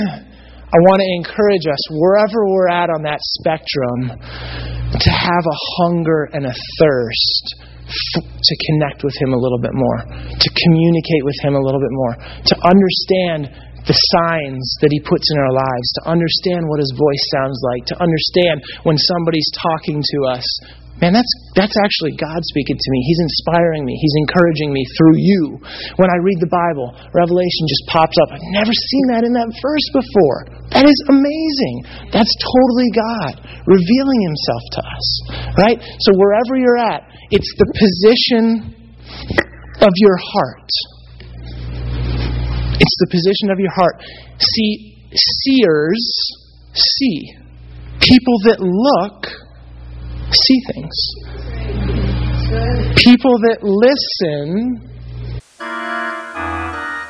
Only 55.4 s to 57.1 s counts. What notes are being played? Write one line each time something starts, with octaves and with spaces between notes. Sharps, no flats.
A#3 E4 F4 D5 F#6 G#6
E2 A#3 D4 E4 G#5 D#6
A#4 D5 D#6 F#6 A#6